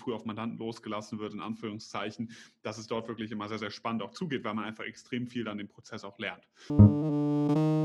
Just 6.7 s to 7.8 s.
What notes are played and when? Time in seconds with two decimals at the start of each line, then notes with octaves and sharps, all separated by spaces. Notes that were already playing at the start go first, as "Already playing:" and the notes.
Already playing: D3
6.79 G#2
7.02 D#3
7.10 D3
7.48 D3
7.55 D#3